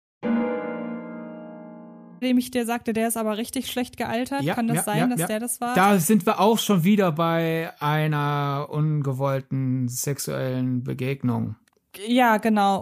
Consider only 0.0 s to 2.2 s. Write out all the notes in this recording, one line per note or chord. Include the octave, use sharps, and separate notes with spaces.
F3 G#3 A#3 D4 D#4 B4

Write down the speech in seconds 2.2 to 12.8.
dem ich dir sagte, der ist aber richtig schlecht gealtert? Ja, Kann das ja, sein, ja, dass der das war? Da sind wir auch schon wieder bei einer ungewollten sexuellen Begegnung. Ja, genau.